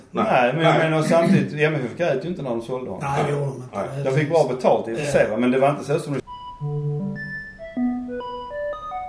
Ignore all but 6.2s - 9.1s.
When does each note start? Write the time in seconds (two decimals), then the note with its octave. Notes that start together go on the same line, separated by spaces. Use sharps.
6.27 B5
6.60 D3
6.82 D3
7.00 G3
7.16 A6
7.59 E5
7.77 B3
8.08 B4
8.20 B5
8.51 D5
8.73 D#6
8.91 F#5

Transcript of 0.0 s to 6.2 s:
Nej, men jag menar samtidigt, MFF grät ju inte när de sålde honom. Nej, det gjorde de inte. Nej. De fick bra betalt i och för sig men det var inte så som du